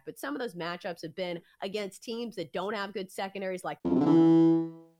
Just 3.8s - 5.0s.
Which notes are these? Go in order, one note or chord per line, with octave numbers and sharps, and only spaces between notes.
F2
F#2
C3
D3
E3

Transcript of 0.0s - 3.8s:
But some of those matchups have been against teams that don't have good secondaries, like